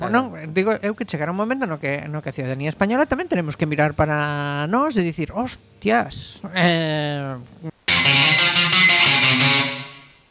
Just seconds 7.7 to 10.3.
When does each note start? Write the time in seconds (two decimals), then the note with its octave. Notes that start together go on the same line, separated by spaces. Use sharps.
7.89 F2
8.05 C#3
8.16 C#3
8.22 D#3
8.39 F3
8.56 F3
8.73 F#3
8.89 F3
9.07 C#3
9.23 C3
9.40 C#3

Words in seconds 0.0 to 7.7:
Claro. Non, digo eu que chegará un momento no que no que a cidadanía española tamén tenemos que mirar para nós e dicir, hostias, eh,